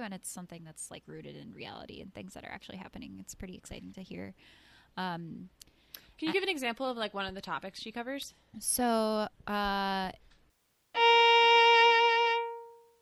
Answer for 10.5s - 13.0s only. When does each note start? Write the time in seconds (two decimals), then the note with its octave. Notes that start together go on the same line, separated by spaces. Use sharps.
10.97 A#4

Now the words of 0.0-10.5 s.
when it's something that's like rooted in reality and things that are actually happening it's pretty exciting to hear um, Can you give an example of like one of the topics she covers? so, uh,